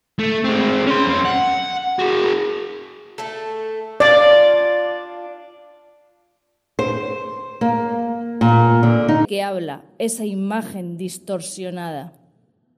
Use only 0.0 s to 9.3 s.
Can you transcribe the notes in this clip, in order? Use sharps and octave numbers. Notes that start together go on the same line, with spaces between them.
A3
G#3 C4
C#4 C6
F2 F5
F#5
F#4 G#4
A3 A4
D4 F4 D5
C5
A#3
A#2
D3
D#4